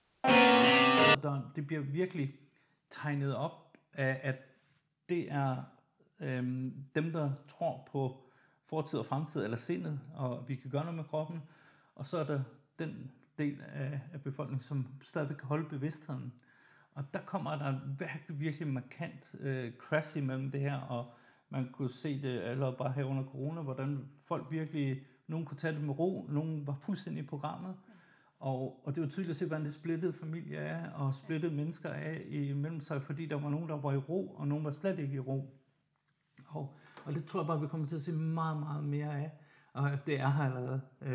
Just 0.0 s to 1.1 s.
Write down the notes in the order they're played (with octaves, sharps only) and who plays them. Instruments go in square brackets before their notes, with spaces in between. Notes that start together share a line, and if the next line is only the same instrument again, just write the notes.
[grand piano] C4
[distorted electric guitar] A#2 [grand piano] B3 C#4
[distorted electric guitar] C3
[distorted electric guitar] D3 [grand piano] G#3 A#3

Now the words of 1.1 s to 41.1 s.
der, det bliver virkelig tegnet op af, at det er øhm, dem, der tror på fortid og fremtid, eller sindet, og vi kan gøre noget med kroppen. Og så er der den del af, af befolkningen, som stadigvæk kan holde bevidstheden. Og der kommer der virkelig, virkelig markant øh, crash imellem det her, og man kunne se det allerede bare her under corona, hvordan folk virkelig, nogen kunne tage det med ro, nogen var fuldstændig i programmet. Og, og det var tydeligt at se, hvordan det splittede familier er, og splittede mennesker af imellem sig, fordi der var nogen, der var i ro, og nogen var slet ikke i ro. Og, og det tror jeg bare, vi kommer til at se meget, meget mere af. Og det er her allerede. Øh,